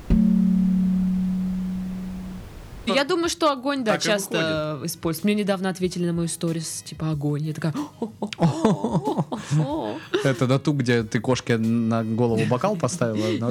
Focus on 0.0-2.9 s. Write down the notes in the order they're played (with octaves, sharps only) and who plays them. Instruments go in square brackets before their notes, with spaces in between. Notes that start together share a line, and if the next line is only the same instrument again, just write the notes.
[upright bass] F#3 A3